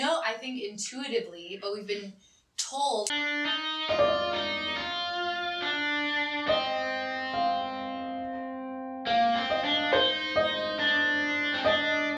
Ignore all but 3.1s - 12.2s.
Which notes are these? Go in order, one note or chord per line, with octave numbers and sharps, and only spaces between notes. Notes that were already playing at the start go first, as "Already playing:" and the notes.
Already playing: D4
D#4
F4 D#5
D5
D#5
D#4
F4
D4
C4 D#5
F5
A#3 F5
C4
D#5
D4
D#4 C5
D#5
D4
C4
D4 D#5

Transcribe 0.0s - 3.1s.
know I think intuitively, but we've been told